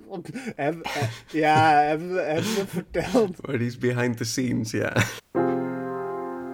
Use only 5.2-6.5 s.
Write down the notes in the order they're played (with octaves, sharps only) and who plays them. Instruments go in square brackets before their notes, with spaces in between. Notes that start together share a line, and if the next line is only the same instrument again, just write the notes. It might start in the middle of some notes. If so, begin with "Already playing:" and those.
[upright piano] C3 F3 C4 F4 G#4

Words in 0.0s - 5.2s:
Heb, eh, ja, hebben we, hebben we verteld. Maar die is behind the scenes, ja.